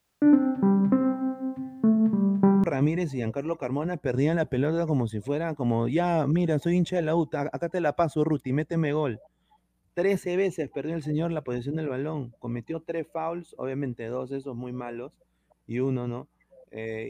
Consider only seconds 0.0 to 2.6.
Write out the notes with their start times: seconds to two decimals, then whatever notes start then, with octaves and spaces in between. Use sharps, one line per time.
0.22 D4
0.33 C4
0.63 G3
0.92 C4
1.84 A3
2.13 G3
2.43 G3